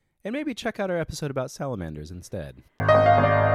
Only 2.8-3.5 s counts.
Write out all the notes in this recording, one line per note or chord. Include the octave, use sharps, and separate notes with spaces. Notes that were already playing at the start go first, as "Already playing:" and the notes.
Already playing: G#1
D#5
G#1
F5
G#1
D5